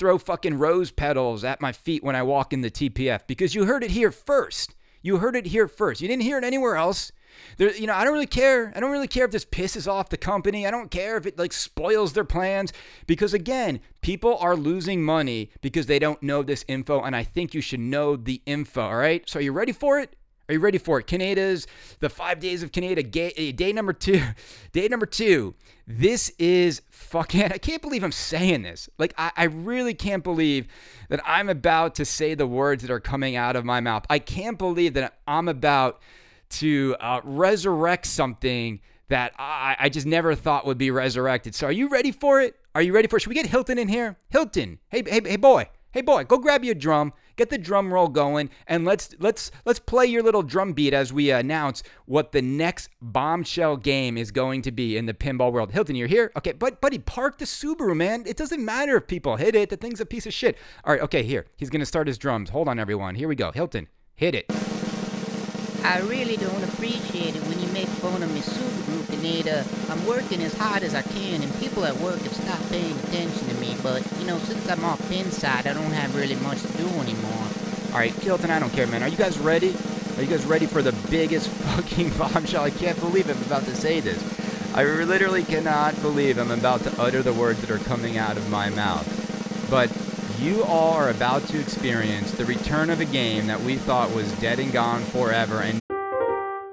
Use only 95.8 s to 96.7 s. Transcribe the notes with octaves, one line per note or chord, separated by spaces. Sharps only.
G4
C5
A#4
G4